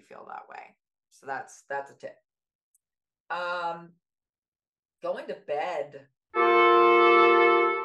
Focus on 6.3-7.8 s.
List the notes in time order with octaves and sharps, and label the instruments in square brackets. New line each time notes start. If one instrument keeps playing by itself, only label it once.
[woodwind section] A#3 F4 G4 A4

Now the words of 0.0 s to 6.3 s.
feel that way. So that's that's a tip. Um going to bed